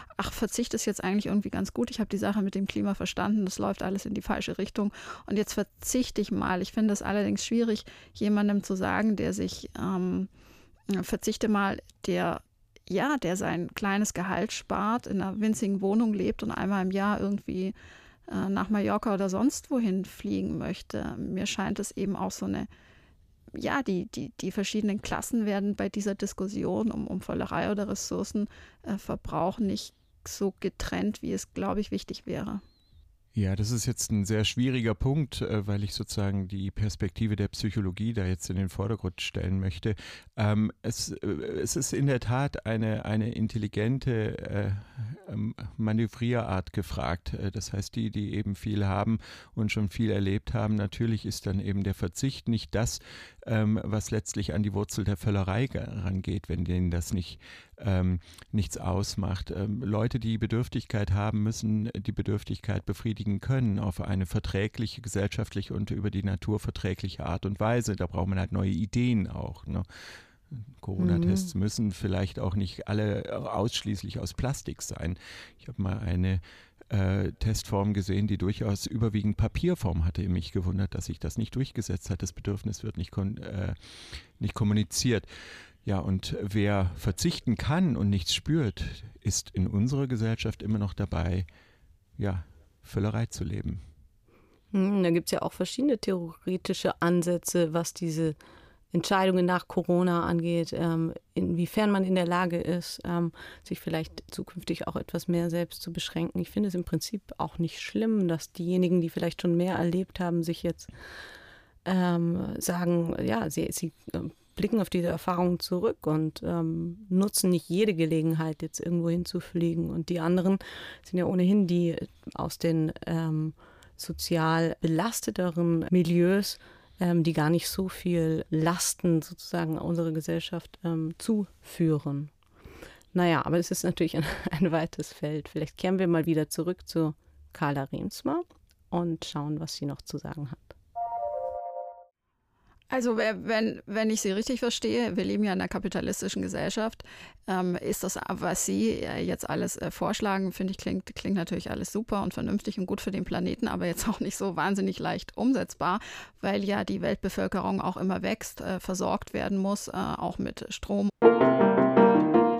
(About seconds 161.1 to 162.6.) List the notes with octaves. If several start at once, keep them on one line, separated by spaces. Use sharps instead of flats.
A#3 F4 A#4
C3
G3 A#3
C3
G3 A#3
D#3
A#3 F4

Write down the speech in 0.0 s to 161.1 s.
ach, Verzicht ist jetzt eigentlich irgendwie ganz gut, ich habe die Sache mit dem Klima verstanden, das läuft alles in die falsche Richtung und jetzt verzichte ich mal. Ich finde es allerdings schwierig, jemandem zu sagen, der sich ähm, verzichte mal, der ja, der sein kleines Gehalt spart, in einer winzigen Wohnung lebt und einmal im Jahr irgendwie äh, nach Mallorca oder sonst wohin fliegen möchte. Mir scheint es eben auch so eine, ja, die, die, die verschiedenen Klassen werden bei dieser Diskussion um, um Völlerei oder Ressourcenverbrauch nicht so getrennt, wie es, glaube ich, wichtig wäre. Ja, das ist jetzt ein sehr schwieriger Punkt, äh, weil ich sozusagen die Perspektive der Psychologie da jetzt in den Vordergrund stellen möchte. Ähm, es, äh, es ist in der Tat eine, eine intelligente äh, ähm, Manövrierart gefragt. Das heißt, die, die eben viel haben und schon viel erlebt haben, natürlich ist dann eben der Verzicht nicht das, ähm, was letztlich an die Wurzel der Völlerei rangeht, wenn denen das nicht ähm, nichts ausmacht. Ähm, Leute, die Bedürftigkeit haben, müssen die Bedürftigkeit befriedigen können auf eine verträgliche, gesellschaftliche und über die Natur verträgliche Art und Weise. Da braucht man halt neue Ideen auch. Ne? Corona-Tests mhm. müssen vielleicht auch nicht alle ausschließlich aus Plastik sein. Ich habe mal eine äh, Testform gesehen, die durchaus überwiegend Papierform hatte. Mich gewundert, dass sich das nicht durchgesetzt hat. Das Bedürfnis wird nicht, äh, nicht kommuniziert. Ja, und wer verzichten kann und nichts spürt, ist in unserer Gesellschaft immer noch dabei, ja, Völlerei zu leben. Hm, da gibt es ja auch verschiedene theoretische Ansätze, was diese Entscheidungen nach Corona angeht, ähm, inwiefern man in der Lage ist, ähm, sich vielleicht zukünftig auch etwas mehr selbst zu beschränken. Ich finde es im Prinzip auch nicht schlimm, dass diejenigen, die vielleicht schon mehr erlebt haben, sich jetzt ähm, sagen, ja, sie, sie blicken auf diese Erfahrungen zurück und ähm, nutzen nicht jede Gelegenheit, jetzt irgendwo hinzufliegen. Und die anderen sind ja ohnehin die aus den ähm, sozial belasteteren Milieus, ähm, die gar nicht so viel Lasten sozusagen unserer Gesellschaft ähm, zuführen. Naja, aber es ist natürlich ein, ein weites Feld. Vielleicht kehren wir mal wieder zurück zu Carla Riemsma und schauen, was sie noch zu sagen hat. Also wenn, wenn ich Sie richtig verstehe, wir leben ja in einer kapitalistischen Gesellschaft, ähm, ist das, was Sie jetzt alles äh, vorschlagen, finde ich, klingt, klingt natürlich alles super und vernünftig und gut für den Planeten, aber jetzt auch nicht so wahnsinnig leicht umsetzbar, weil ja die Weltbevölkerung auch immer wächst, äh, versorgt werden muss, äh, auch mit Strom